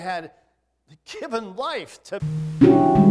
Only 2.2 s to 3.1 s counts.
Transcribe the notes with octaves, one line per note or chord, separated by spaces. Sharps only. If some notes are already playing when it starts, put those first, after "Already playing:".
D#3
C#4 D4 E4 F#4 G4
D#3 G3 G#3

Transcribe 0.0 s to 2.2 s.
had given life to